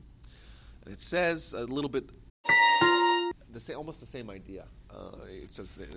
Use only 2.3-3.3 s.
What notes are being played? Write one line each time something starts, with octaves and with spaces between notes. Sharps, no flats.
A#5 B6
F4